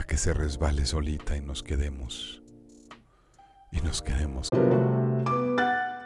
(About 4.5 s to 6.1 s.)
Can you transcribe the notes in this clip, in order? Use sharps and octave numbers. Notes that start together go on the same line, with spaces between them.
C3 F3 F#3 B3 D4 A#4
C3 G3 A3 F#4
B3 D6
F#5 F#6 A6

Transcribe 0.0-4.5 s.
que se resbale solita y nos quedemos y nos quedemos